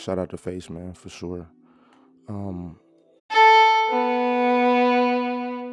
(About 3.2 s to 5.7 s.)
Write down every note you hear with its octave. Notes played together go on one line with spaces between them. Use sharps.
A4
B3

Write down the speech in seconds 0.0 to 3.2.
Shout out to Face, man, for sure. Um,